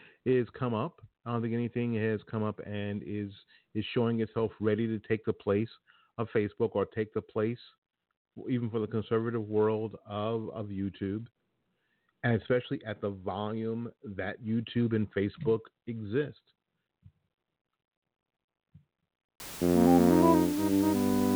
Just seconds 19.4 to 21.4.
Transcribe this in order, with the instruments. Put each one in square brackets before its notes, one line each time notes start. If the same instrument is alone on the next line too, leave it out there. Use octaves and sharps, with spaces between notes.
[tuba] F2
[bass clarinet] A#3
C4
A#3
D#4
E4
D#4
D4
[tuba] G2 [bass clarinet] D#4
[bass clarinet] D4
D#4
B3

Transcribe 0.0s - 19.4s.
is come up. I don't think anything has come up and is is showing itself ready to take the place of Facebook or take the place even for the conservative world of, of YouTube. And especially at the volume that YouTube and Facebook exist.